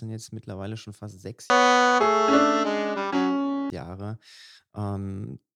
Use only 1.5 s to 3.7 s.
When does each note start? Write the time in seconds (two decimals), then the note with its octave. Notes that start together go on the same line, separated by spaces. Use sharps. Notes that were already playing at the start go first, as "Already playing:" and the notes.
Already playing: B3 C#5
2.00 A3 G#4
2.28 C#4
2.33 D4
2.65 G#3
2.96 G3
3.12 F#3 C#4